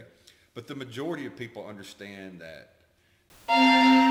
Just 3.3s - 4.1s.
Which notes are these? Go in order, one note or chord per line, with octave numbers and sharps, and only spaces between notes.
C4 F5 A5 A#5